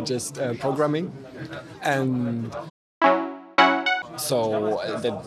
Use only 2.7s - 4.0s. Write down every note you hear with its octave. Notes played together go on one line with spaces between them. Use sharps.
F#3 C#4 E4
F#3 C#4 E4 F#5
F#5